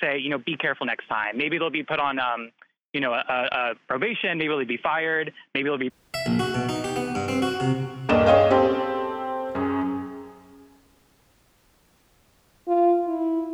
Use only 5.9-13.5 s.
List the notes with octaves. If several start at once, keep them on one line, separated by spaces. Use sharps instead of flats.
E5
A#1
F#4
B2
D#4
G4
B3
G2
C4
F#4
C3
D#1 G2 A#3 D4 D#5 E7
G#4 C#5 D#5 F5 G5
C4 G4 A4
F#2 G#4
F4
E4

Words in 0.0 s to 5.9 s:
say, you know, be careful next time. Maybe they'll be put on, um, you know, a, a probation. Maybe they'll be fired. Maybe they'll be